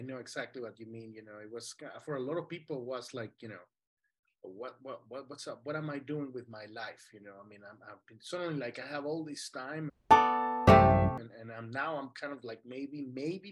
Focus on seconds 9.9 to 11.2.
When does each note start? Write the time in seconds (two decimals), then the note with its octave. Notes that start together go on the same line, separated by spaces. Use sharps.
10.11 B3 A4 D5 A5
10.67 A1 F#2 C3 G3 A3 G4 C5 E5